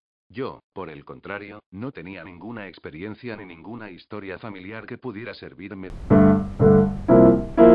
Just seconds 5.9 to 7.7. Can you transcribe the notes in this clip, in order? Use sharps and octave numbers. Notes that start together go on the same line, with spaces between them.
G2 D3 A3
G2 D3 A3
C2 C3 F3 A#3 E4
F3 A#3 E4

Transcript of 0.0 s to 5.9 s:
Yo, por el contrario, no tenía ninguna experiencia ni ninguna historia familiar que pudiera servirme